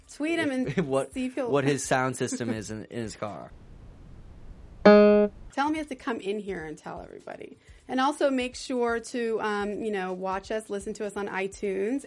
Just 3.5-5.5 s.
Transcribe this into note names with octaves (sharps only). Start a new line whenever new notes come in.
G#3